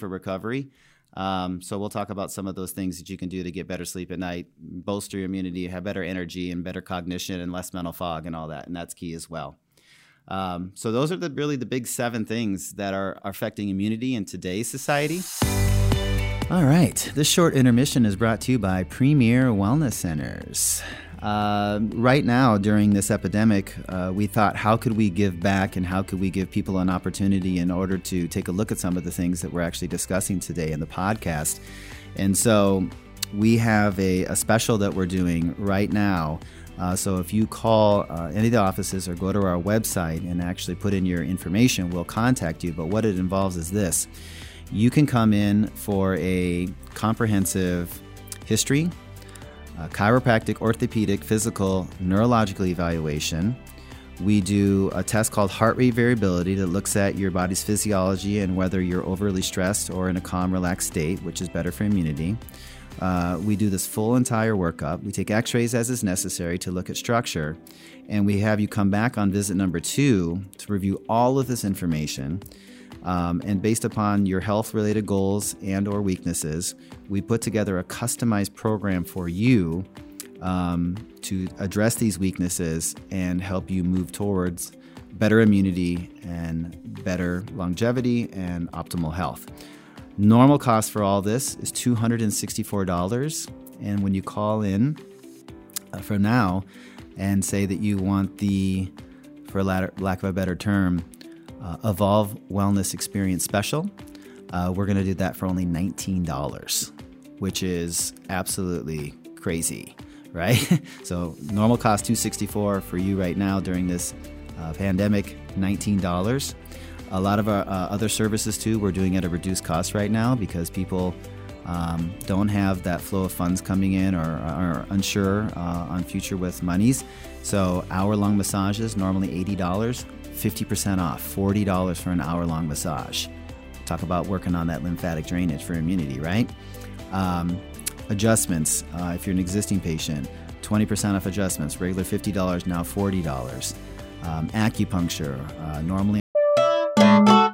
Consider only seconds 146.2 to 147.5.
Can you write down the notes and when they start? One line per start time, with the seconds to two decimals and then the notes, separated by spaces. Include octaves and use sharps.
146.35 D5
146.57 E4
146.97 A2 G#3 D4
147.27 F#4 G#4 A4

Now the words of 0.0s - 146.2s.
for recovery um, so we'll talk about some of those things that you can do to get better sleep at night bolster your immunity have better energy and better cognition and less mental fog and all that and that's key as well um, so those are the really the big seven things that are, are affecting immunity in today's society all right. This short intermission is brought to you by Premier Wellness Centers. Uh, right now, during this epidemic, uh, we thought, how could we give back and how could we give people an opportunity in order to take a look at some of the things that we're actually discussing today in the podcast? And so we have a, a special that we're doing right now. Uh, so if you call uh, any of the offices or go to our website and actually put in your information, we'll contact you. But what it involves is this you can come in for a comprehensive history, chiropractic, orthopedic, physical, neurological evaluation. We do a test called heart rate variability that looks at your body's physiology and whether you're overly stressed or in a calm, relaxed state, which is better for immunity. Uh, we do this full entire workup. We take x rays as is necessary to look at structure, and we have you come back on visit number two to review all of this information. Um, and based upon your health related goals and or weaknesses we put together a customized program for you um, to address these weaknesses and help you move towards better immunity and better longevity and optimal health. Normal cost for all this is $264 and when you call in uh, for now and say that you want the for lack of a better term uh, Evolve Wellness Experience Special. Uh, we're going to do that for only $19, which is absolutely crazy, right? so normal cost 264 for you right now during this uh, pandemic, $19. A lot of our uh, other services too, we're doing at a reduced cost right now because people um, don't have that flow of funds coming in or are unsure uh, on future with monies. So hour long massages, normally $80 50% off, $40 for an hour long massage. Talk about working on that lymphatic drainage for immunity, right? Um, adjustments, uh, if you're an existing patient, 20% off adjustments, regular $50, now $40. Um, acupuncture, uh, normally